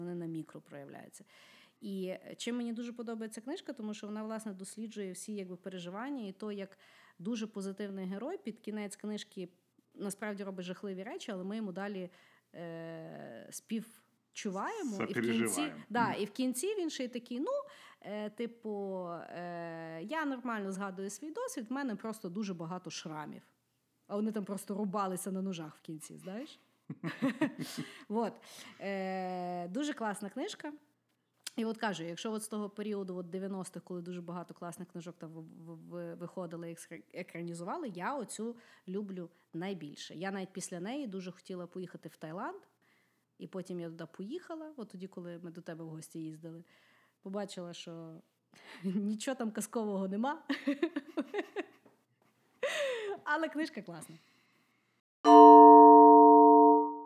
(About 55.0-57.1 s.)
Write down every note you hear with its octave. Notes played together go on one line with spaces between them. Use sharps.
D4 A4 F5 A#5 C6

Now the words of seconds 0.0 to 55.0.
вони на мікро проявляються. І чим мені дуже подобається книжка, тому що вона власне досліджує всі якби переживання, і то, як дуже позитивний герой під кінець книжки насправді робить жахливі речі, але ми йому далі е, спів чуваємо, і в кінці да, і в кінці він ще й такий: ну, е, типу, е, я нормально згадую свій досвід, в мене просто дуже багато шрамів. А вони там просто рубалися на ножах в кінці, знаєш? От. Е, Дуже класна книжка. І от кажу, якщо от з того періоду от 90-х, коли дуже багато класних книжок там виходили і екранізували, я оцю люблю найбільше. Я навіть після неї дуже хотіла поїхати в Таїланд. І потім я туди поїхала, от тоді, коли ми до тебе в гості їздили, побачила, що Нічого там казкового нема. Але книжка класна.